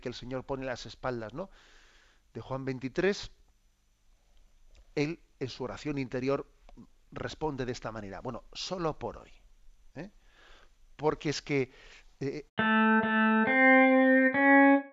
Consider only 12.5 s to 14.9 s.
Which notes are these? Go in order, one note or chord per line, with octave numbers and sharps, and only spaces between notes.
A3
A3
C4
C#4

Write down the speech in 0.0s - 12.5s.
que el Señor pone en las espaldas, ¿no? De Juan 23, él en su oración interior responde de esta manera, bueno, solo por hoy. ¿eh? Porque es que eh,